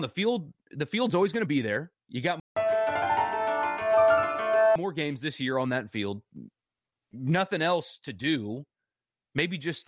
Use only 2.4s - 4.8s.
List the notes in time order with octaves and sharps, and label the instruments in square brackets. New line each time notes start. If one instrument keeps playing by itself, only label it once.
[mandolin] A3 [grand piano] E5
[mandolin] A4
[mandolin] D4 [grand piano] E5
[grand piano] F5
[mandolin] F4 [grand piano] G5
[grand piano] A5
[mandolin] A3 [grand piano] A#5
[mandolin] A4
D4
F4
A3
[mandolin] A4 [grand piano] D6
[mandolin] D4 [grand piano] F6
[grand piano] E6
[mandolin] F4
A3
A4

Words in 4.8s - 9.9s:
more games this year on that field. Nothing else to do. Maybe just